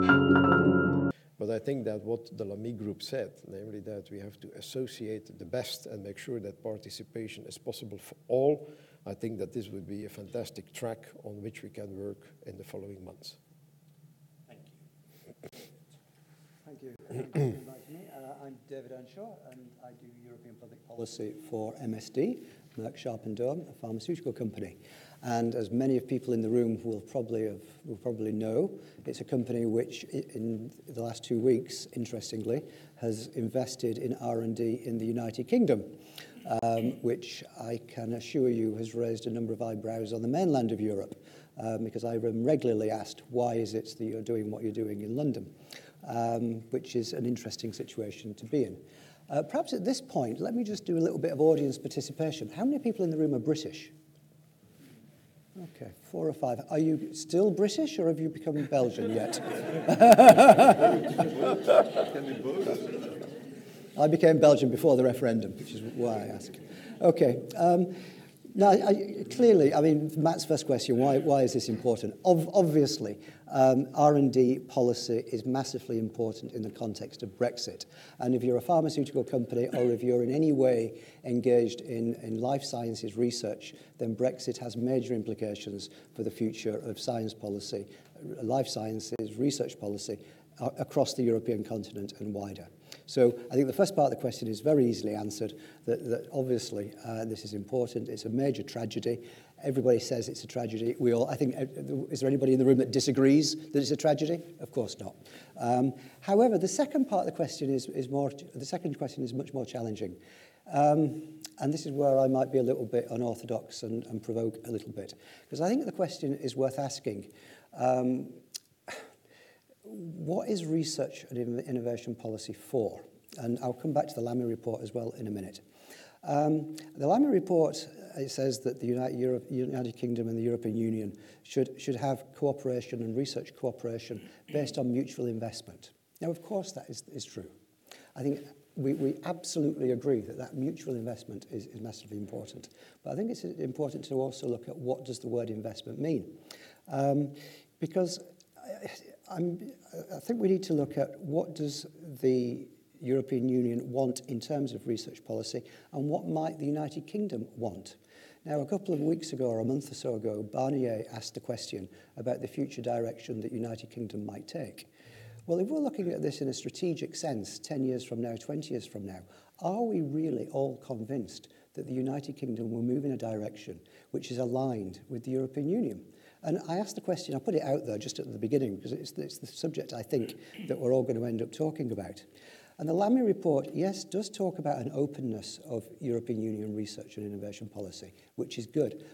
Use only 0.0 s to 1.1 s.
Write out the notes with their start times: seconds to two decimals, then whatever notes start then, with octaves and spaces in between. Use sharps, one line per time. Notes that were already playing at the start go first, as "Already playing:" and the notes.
Already playing: F#2 E6
0.09 C#3 F6
0.29 F#2
0.36 F6
0.44 E6
0.48 F3 F6
0.66 F#2
0.85 C#3